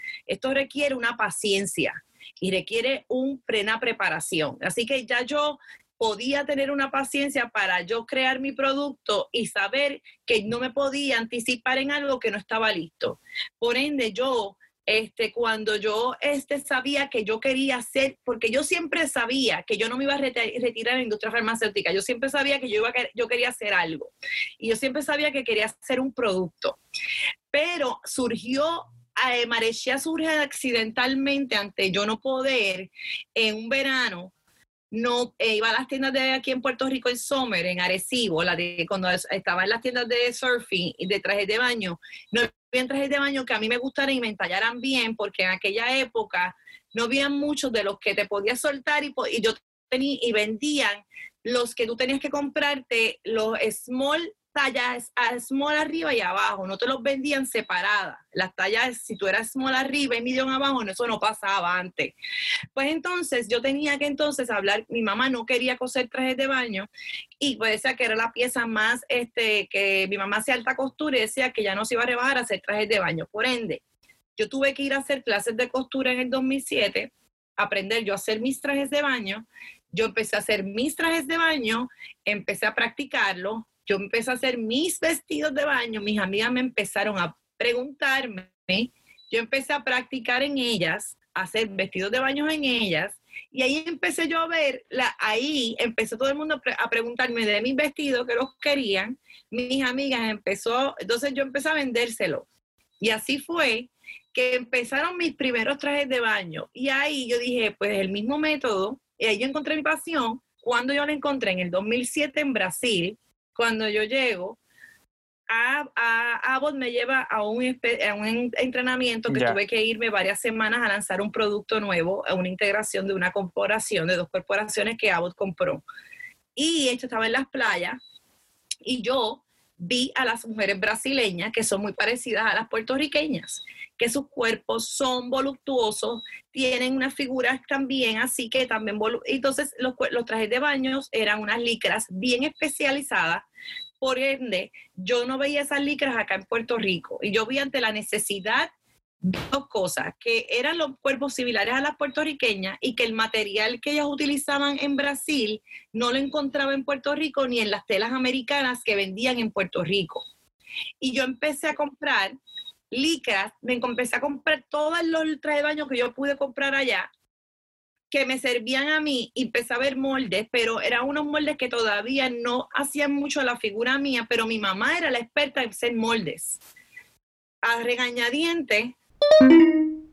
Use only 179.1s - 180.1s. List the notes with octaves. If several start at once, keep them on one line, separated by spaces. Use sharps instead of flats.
D5
D#5
C4
E4
D#4